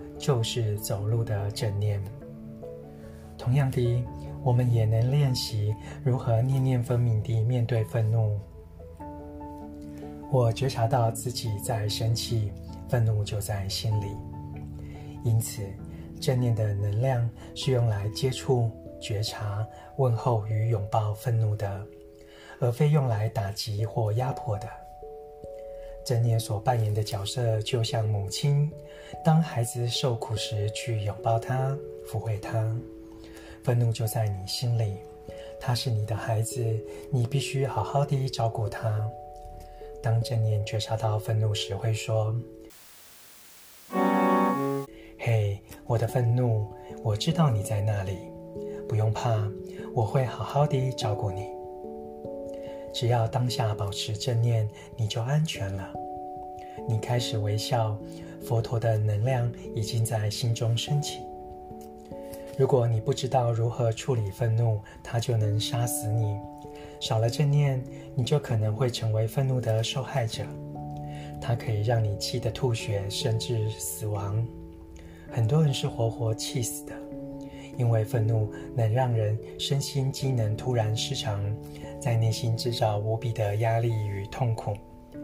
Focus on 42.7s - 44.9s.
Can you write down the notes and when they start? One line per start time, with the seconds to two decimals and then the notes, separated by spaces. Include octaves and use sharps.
43.91 F#3 G3 B3 C#4 F#4
44.51 C#3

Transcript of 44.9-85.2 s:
嘿我的愤怒，我知道你在那里，不用怕，我会好好的照顾你。只要当下保持正念，你就安全了。你开始微笑，佛陀的能量已经在心中升起。如果你不知道如何处理愤怒，它就能杀死你。少了正念，你就可能会成为愤怒的受害者。它可以让你气得吐血，甚至死亡。很多人是活活气死的，因为愤怒能让人身心机能突然失常，在内心制造无比的压力与痛苦。